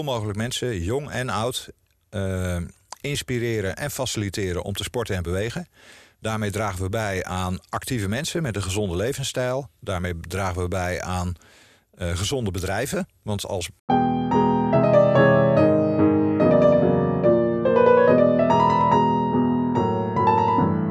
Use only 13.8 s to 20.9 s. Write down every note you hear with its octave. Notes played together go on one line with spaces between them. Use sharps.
E2 B2 G#3 G5
E2 B2 G#3 A#5
C3 E3 G#3 E5
D#5
D5
C3 E3 G#3 C#5
G#2 D#3 G#3 D#5
G#2 D#3 G#3
E2 C#3 F#3 A#3 D#5
D5
D5
D5
E2 C#3 F#3 A#3
A#2 F3 A#3 D5
A#2 F3 A#3 C5
B4
B4
C#5
E2 B2 G#3 D#5
D5
E5
E2 B2 G#3 A#5
B5
B5
B5
E2 B2 G#3 A#5
E2 B2 G#3
A2 F#3 A#3 A#5
A2 F#3 A#3 B5
A5
A#5
B5
G2 E3 A3